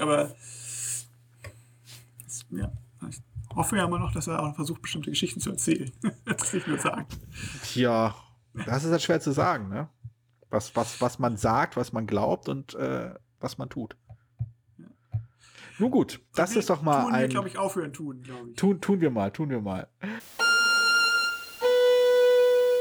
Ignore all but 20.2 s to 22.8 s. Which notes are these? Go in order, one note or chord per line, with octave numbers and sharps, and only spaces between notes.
F6
B4